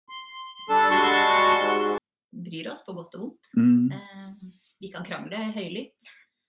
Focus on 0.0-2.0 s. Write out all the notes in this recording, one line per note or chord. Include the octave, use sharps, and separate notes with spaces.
C6
G3 D4 A4 A5
G3 G#3 F#4 A5 C6 C#6
G#2